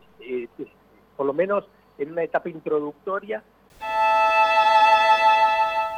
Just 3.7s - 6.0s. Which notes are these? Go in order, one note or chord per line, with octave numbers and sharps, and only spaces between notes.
E5 A5